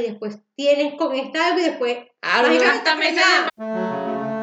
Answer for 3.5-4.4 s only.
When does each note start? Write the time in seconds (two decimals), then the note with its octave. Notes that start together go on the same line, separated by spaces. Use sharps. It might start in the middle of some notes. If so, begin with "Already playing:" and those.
3.59 A3
3.74 F#3
3.90 C#3
4.05 A3
4.20 A3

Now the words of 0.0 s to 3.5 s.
después tienes con esta algo y después. Claro, Hasta meses